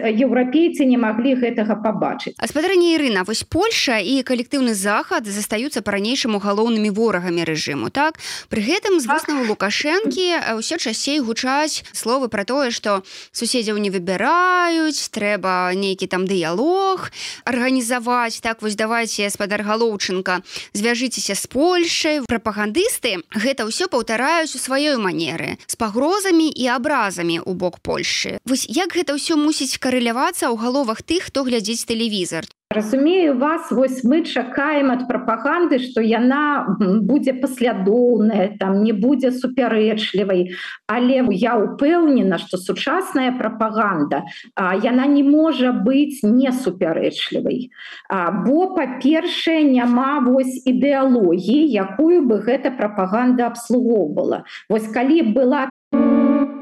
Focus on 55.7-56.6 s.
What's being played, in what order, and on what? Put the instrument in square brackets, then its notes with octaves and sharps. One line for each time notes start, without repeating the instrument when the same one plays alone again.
[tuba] A#3 [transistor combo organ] C#4 D4